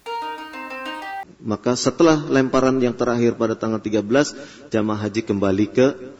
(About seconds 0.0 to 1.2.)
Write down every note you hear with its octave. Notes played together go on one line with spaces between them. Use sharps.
A#4
D#4
D#4
C4
C4
D#4
G4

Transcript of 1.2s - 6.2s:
Maka setelah lemparan yang terakhir pada tanggal 13 jamaah haji kembali ke